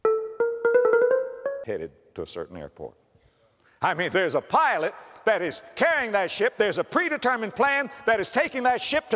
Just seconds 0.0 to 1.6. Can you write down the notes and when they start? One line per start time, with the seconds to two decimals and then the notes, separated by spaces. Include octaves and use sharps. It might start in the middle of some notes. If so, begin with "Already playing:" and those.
0.05 A4
0.40 A#4
0.65 A#4
0.74 B4
0.85 A4
0.93 A#4
1.01 B4
1.11 C5
1.46 C#5